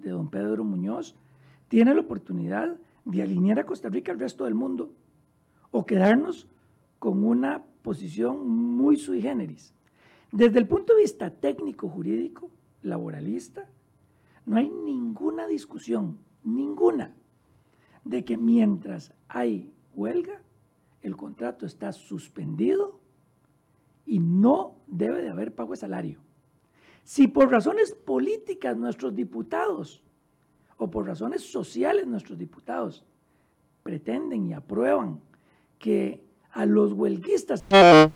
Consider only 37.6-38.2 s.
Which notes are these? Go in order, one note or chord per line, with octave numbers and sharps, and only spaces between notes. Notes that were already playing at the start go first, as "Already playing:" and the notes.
G3
F3
D#3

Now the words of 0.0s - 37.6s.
de don Pedro Muñoz, tiene la oportunidad de alinear a Costa Rica al resto del mundo o quedarnos con una posición muy sui generis. Desde el punto de vista técnico, jurídico, laboralista, no hay ninguna discusión, ninguna, de que mientras hay huelga, el contrato está suspendido y no debe de haber pago de salario. Si por razones políticas nuestros diputados o por razones sociales nuestros diputados pretenden y aprueban que a los huelguistas